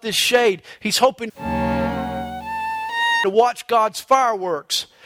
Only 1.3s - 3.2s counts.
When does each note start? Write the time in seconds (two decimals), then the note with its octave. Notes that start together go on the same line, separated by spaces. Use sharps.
1.40 D#2 C#3 F#3 A#3 C#4 A5
1.92 F#5
2.42 A5
2.92 A#5